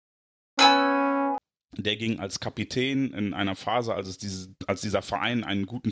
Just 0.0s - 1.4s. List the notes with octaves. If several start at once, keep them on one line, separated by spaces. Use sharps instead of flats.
B3 C#4 G#5 E6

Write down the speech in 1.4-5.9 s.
der ging als Kapitän in einer Phase, als, es diese, als dieser Verein einen guten